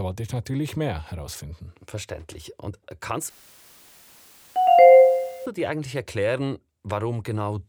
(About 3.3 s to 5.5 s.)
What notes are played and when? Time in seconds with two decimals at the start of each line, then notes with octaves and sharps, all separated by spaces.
4.56 F#5
4.67 F5
4.79 C5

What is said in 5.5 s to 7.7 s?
du dir eigentlich erklären, warum genau